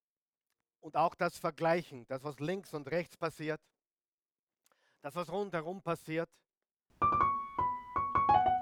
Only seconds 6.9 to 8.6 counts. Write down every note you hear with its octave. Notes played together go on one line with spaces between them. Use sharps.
D6
D6
C#6
B5
C#6
C#6
G#5
F#5
F#5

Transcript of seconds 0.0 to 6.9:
Und auch das Vergleichen, das, was links und rechts passiert, das, was rundherum passiert,